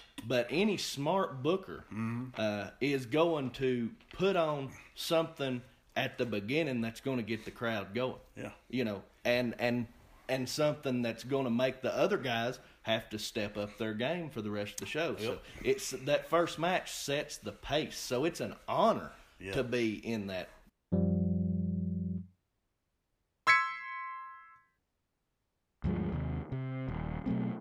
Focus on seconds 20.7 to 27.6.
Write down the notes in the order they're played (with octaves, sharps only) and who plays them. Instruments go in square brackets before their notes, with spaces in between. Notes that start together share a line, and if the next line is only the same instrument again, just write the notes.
[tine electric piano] F#2 F3 G3
[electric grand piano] C6 E6 G#6 B6 C#7
[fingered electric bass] D2 G2 F3 G#3
D#2 C3
C3
D#1
B2 F#3 A3 C4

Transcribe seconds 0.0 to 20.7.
but any smart booker uh, is going to put on something at the beginning that's going to get the crowd going. Yeah. you know, and and and something that's going to make the other guys have to step up their game for the rest of the show. So it's that first match sets the pace. So it's an honor Yeah. to be in that